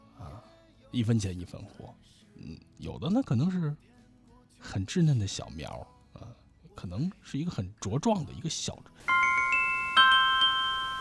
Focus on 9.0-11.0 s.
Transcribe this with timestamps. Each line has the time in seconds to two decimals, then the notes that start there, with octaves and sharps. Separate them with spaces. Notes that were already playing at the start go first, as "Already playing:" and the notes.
9.08 C6 F6 C7
9.23 C#7
9.38 C#7
9.52 E7
9.97 C6 E6 G6 G7
10.12 G7
10.41 G7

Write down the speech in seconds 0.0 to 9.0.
啊，一分钱一分货，嗯，有的呢可能是很稚嫩的小苗啊，可能是一个很茁壮的一个小